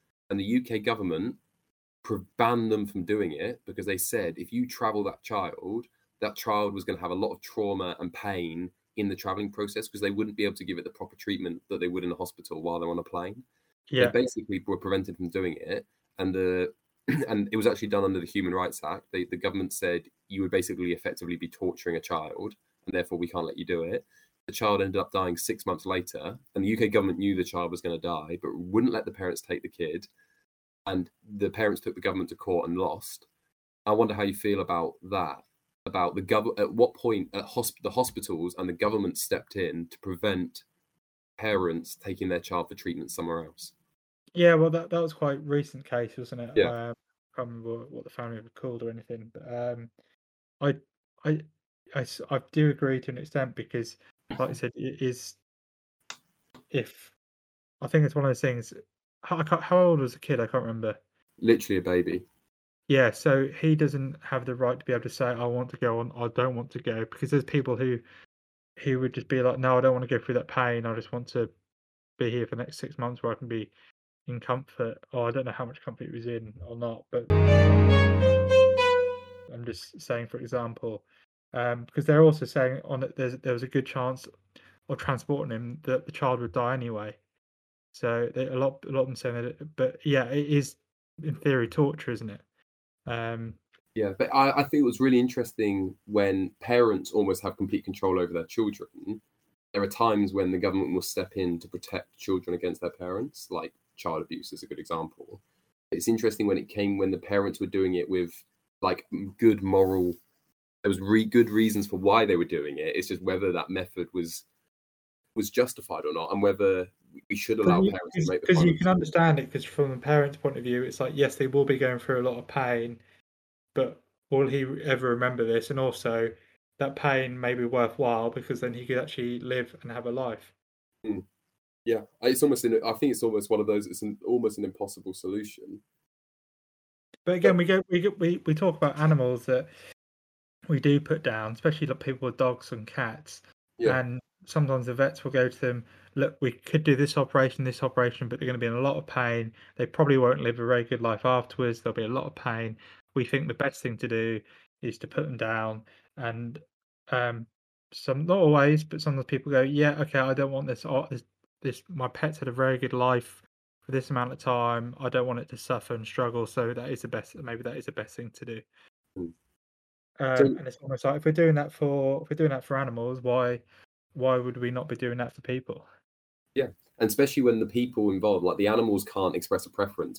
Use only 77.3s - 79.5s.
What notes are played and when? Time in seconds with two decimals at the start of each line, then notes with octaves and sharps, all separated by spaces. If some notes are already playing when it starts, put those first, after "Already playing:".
Already playing: F#2 D#3 G#3
77.47 D5
77.90 C#5
78.19 C5
78.48 C5
78.78 B4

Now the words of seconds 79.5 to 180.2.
I'm just saying, for example, um, because they're also saying on there's there was a good chance of transporting him that the child would die anyway. So they, a lot a lot of them saying that, but yeah, it is in theory torture, isn't it? Um, yeah, but I, I think it was really interesting when parents almost have complete control over their children. There are times when the government will step in to protect children against their parents, like child abuse is a good example. It's interesting when it came when the parents were doing it with like good moral there was re- good reasons for why they were doing it. It's just whether that method was was justified or not, and whether we should allow you, parents to make because you can understand it. Because from a parents' point of view, it's like yes, they will be going through a lot of pain, but will he ever remember this? And also, that pain may be worthwhile because then he could actually live and have a life. Mm. Yeah, it's almost. In, I think it's almost one of those. It's an, almost an impossible solution. But again, we go we we we talk about animals that we do put down, especially like people with dogs and cats. Yeah. And sometimes the vets will go to them, look, we could do this operation, this operation, but they're going to be in a lot of pain. They probably won't live a very good life afterwards. There'll be a lot of pain. We think the best thing to do is to put them down. And um, some, not always, but sometimes people go, yeah, okay, I don't want this. Oh, this, this, my pet's had a very good life for this amount of time. I don't want it to suffer and struggle. So that is the best. Maybe that is the best thing to do. Mm. Um, so, and it's almost like if we're doing that for if we're doing that for animals, why why would we not be doing that for people? Yeah, and especially when the people involved, like the animals, can't express a preference.